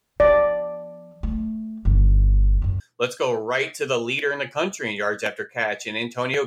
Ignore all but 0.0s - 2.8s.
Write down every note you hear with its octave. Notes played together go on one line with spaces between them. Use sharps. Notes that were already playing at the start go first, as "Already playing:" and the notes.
F3 B3 D5
A3
G1 D#3
F#2 C#4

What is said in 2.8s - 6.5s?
let's go right to the leader in the country in yards after catch and Antonio